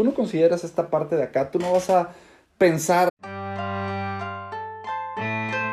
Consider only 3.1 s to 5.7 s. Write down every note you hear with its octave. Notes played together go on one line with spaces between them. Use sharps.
G2 G3 G4
F5 C6
G4
F5 C6
A4
C5 A5 C6
A2 A3 A4
C5 A5 C6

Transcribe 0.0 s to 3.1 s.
no consideras esta parte de acá, tú no vas a pensar